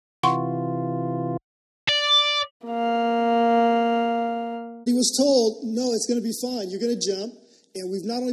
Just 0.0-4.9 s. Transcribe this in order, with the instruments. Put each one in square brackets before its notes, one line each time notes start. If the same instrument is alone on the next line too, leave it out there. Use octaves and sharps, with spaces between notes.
[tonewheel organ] C3 E3 F4 [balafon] F#5 C6 C#6
[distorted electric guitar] D5
[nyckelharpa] A#3 F5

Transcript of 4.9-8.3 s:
he was told, no, it's going to be fine. You're going to jump. And we've not only